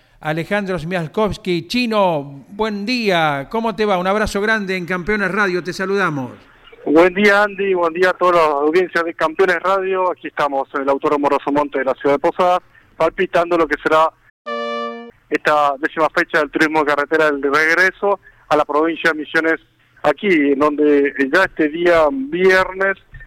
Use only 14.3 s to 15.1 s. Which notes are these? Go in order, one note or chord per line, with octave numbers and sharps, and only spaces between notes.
A#3 D5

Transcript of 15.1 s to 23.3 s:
esta décima fecha del turismo de carretera del regreso a la provincia de Misiones, aquí, en donde ya este día viernes,